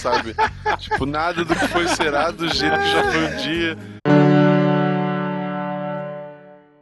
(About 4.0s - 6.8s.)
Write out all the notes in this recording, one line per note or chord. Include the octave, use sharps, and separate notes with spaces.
D3 F#3 D4